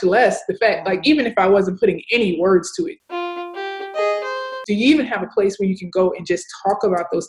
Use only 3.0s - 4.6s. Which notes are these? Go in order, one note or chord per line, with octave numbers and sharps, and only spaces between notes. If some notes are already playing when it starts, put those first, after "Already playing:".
F4
G4
G#4 D#5
C5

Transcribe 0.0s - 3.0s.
less the fact like even if i wasn't putting any words to it.